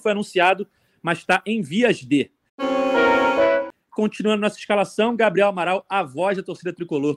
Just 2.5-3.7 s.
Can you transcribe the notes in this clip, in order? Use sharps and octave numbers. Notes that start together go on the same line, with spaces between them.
A2 F#3 C4 C#4
B3 E4 A#4
E4 B4 C#5